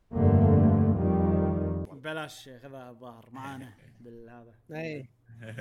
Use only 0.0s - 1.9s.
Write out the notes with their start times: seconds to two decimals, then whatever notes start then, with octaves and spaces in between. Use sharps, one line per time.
0.14 F1 G2 D3 A3 A#3
0.96 F2 D#3 G3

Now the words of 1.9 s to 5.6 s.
والله ببلاش خذها الظاهر معانا بالهذا. إي.